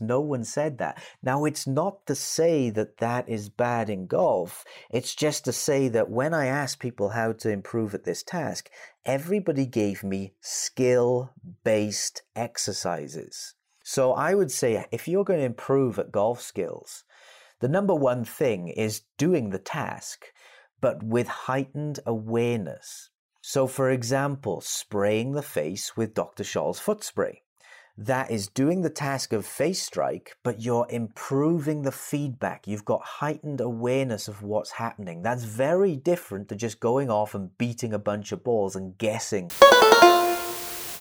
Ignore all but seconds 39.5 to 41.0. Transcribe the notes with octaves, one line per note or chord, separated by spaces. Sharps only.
C#5
B4
A4
A#4
F4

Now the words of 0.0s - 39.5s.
No one said that. Now it's not to say that that is bad in golf. It's just to say that when I asked people how to improve at this task, everybody gave me skill based exercises. So I would say if you're going to improve at golf skills, the number one thing is doing the task, but with heightened awareness. So, for example, spraying the face with Dr. Scholl's foot spray. That is doing the task of face strike, but you're improving the feedback. You've got heightened awareness of what's happening. That's very different to just going off and beating a bunch of balls and guessing